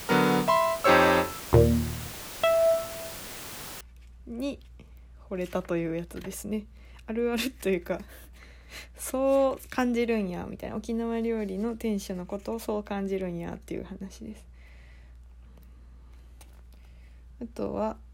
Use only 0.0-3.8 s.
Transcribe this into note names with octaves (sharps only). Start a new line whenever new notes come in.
D3 F#3 B3 A#4
E5 B5 C6
F2 D#4 G4 C5 C#5 E6
D#2 A#2
E5